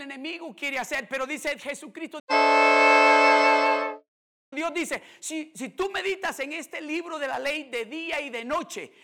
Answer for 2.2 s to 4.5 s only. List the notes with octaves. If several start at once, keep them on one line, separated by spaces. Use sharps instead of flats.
D4 A4 C5 C#5 D#5 E5